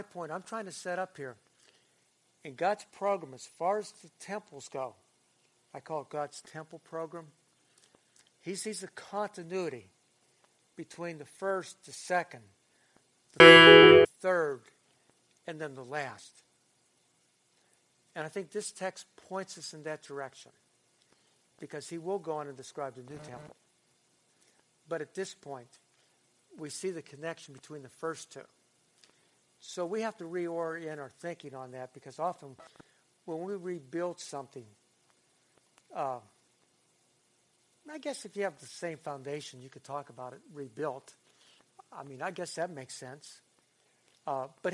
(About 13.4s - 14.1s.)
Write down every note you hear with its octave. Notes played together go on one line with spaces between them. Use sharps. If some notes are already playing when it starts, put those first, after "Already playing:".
Already playing: E3 F#4
G#4
F#4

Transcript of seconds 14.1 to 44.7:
third, and then the last. And I think this text points us in that direction because he will go on and describe the new temple. But at this point, we see the connection between the first two. So we have to reorient our thinking on that because often when we rebuild something, uh, I guess if you have the same foundation, you could talk about it rebuilt. I mean, I guess that makes sense. Uh, but